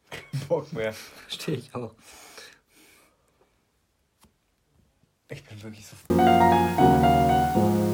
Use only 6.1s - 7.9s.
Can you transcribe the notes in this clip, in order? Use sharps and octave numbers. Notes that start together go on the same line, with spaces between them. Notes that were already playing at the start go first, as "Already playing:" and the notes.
Already playing: F#2 F3 A#3
F#5
F5
A#5
G#5
D#2 C#3 F#3 A#3 F#5
F5
F#5
G#2 F3 G#3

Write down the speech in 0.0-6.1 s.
Bock mehr. Verstehe ich auch. Ich bin wirklich so.